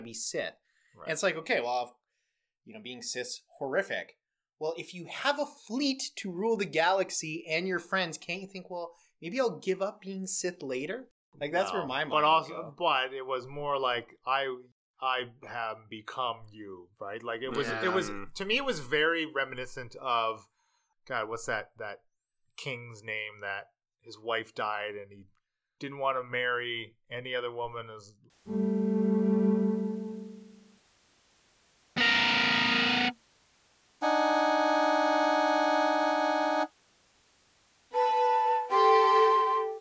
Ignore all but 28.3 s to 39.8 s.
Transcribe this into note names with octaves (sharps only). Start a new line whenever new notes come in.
G3 A3
B3 A#4
D4 D#4 F#5 G#5
B4 A5
G4 A4 C6